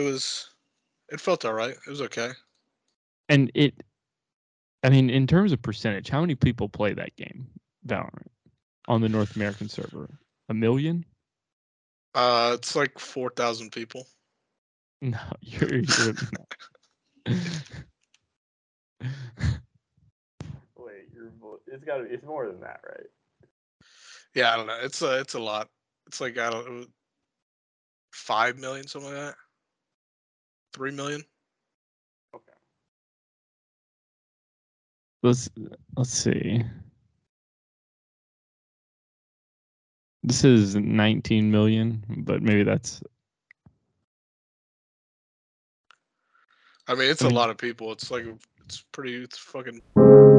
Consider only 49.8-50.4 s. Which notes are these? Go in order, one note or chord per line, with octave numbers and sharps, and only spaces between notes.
C#3 G#3 C4 G4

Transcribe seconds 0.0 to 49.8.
was, it felt all right. It was okay. and it, I mean, in terms of percentage, how many people play that game, Valorant, on the North American server? A million? Uh, it's like 4,000 people. No, you're, you're not. it's got. It's more than that, right? Yeah, I don't know. It's a it's a lot. It's like I don't five million, something like that. Three million. Okay. Let's let's see. This is 19 million, but maybe that's I mean, it's a lot of people. It's like it's pretty. It's fucking